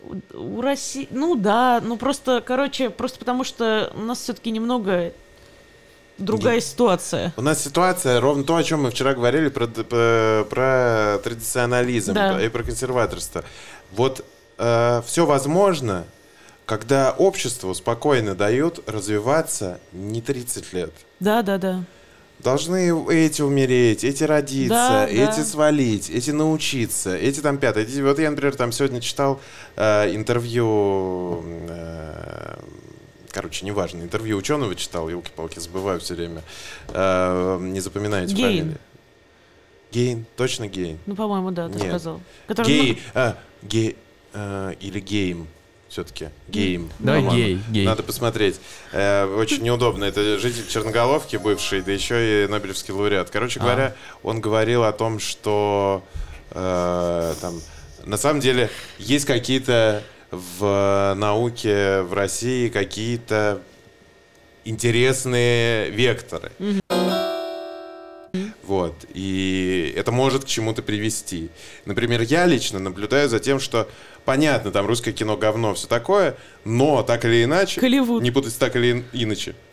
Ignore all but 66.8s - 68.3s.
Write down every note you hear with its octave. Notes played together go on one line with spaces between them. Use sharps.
F#3 B3 D4 F4 G#4 C5
E4 F#4 G4 D5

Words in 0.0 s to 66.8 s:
У России, ну да, ну просто, короче, просто потому что у нас все-таки немного другая ситуация. У нас ситуация ровно то, о чем мы вчера говорили про, про традиционализм Да. и про консерваторство. Вот все возможно, когда обществу спокойно дают развиваться не 30 лет. Да, да, да. Должны эти умереть, эти родиться, Да, эти да. свалить, эти научиться, эти там пятое. Эти- Вот я, например, там сегодня читал э, интервью, э, короче, неважно, интервью ученого читал, елки-палки, забываю все время, Э, не запоминаю эти Гейн. фамилии. Гейн, точно Гейн. Ну, по-моему, да, ты Нет. сказал. Который Гей, а, гей, э, или гейм, все-таки, гейм. Давай по-моему. гей, гей. Надо посмотреть. Э, очень неудобно. Это житель Черноголовки бывший, да еще и Нобелевский лауреат. Короче А. говоря, он говорил о том, что э, там, на самом деле есть какие-то в науке в России какие-то интересные векторы.